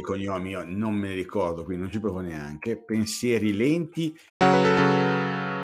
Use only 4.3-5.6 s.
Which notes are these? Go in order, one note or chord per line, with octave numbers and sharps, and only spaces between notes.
C#3 F#3 F#5
B4
A4
C#3 F#3 A4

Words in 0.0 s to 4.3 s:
il cognome io non me ne ricordo, quindi non ci provo neanche. Pensieri lenti